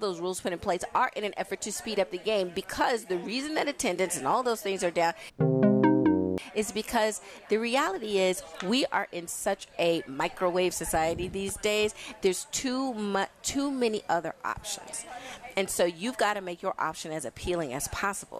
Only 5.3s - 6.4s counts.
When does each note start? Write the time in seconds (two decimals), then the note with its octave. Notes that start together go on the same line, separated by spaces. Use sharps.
5.40 C3 D#3
5.63 G#3
5.84 D#4
6.05 F#2 D#4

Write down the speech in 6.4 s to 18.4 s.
is because the reality is we are in such a microwave society these days. There's too much, too many other options. And so you've got to make your option as appealing as possible.